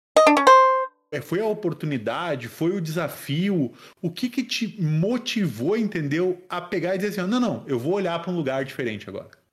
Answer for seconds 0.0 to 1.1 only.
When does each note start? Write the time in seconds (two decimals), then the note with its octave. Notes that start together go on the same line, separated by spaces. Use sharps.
0.16 D#5
0.27 D4
0.37 C#4
0.47 C5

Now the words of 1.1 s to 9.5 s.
É, foi a oportunidade? Foi o desafio? O que que te motivou, entendeu? A pegar e dizer assim, não, não, eu vou olhar para um lugar diferente agora.